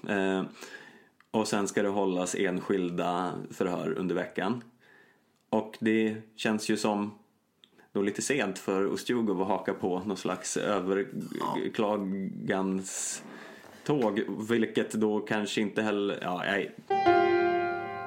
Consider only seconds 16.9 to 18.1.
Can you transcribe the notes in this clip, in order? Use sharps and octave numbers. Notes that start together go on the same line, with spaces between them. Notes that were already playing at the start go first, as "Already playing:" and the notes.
Already playing: G4
F4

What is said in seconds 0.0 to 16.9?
Eh, och sen ska det hållas enskilda förhör under veckan. Och det känns ju som nog lite sent för Ustjugov att haka på någon slags överklagans tåg, vilket då kanske inte heller, ja, nej.